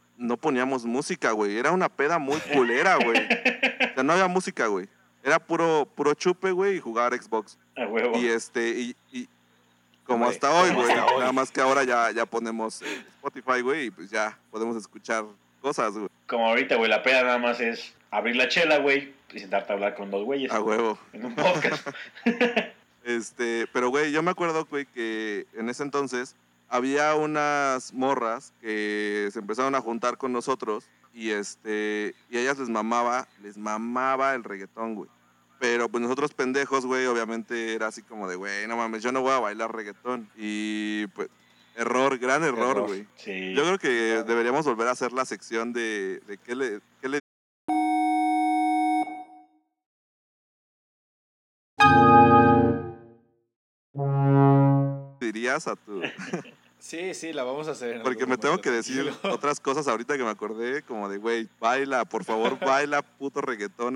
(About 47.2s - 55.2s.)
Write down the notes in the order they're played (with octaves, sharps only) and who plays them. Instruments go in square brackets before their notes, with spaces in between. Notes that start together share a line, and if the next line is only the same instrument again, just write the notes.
[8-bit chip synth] D#4 F#5
[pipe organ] F#2 D3 C4 [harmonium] A#2 [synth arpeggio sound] G#5 D#6 G6
[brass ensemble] C#3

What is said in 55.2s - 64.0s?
dirías a tu... Sí, sí, la vamos a hacer. Porque me tengo que decir tranquilo. otras cosas ahorita que me acordé, como de, güey, baila, por favor, baila puto reggaetón